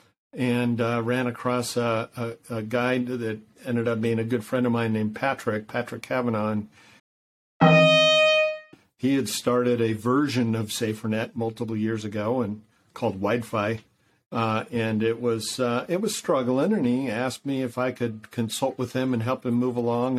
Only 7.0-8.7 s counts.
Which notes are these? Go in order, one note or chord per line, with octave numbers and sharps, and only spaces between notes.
D#3 E3 C4 D#5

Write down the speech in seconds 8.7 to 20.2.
he had started a version of SaferNet multiple years ago and called Wi-Fi, uh, and it was uh, it was struggling. And he asked me if I could consult with him and help him move along.